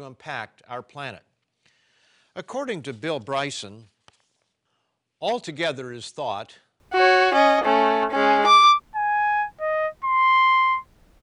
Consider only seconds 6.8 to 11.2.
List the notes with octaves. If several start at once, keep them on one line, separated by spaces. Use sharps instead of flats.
F#4 C#5
C#4 D#5
A3 C#4
G#3 C#4
D6
G#5
D#5
C6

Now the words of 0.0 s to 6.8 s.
impact our planet. According to Bill Bryson, altogether is thought,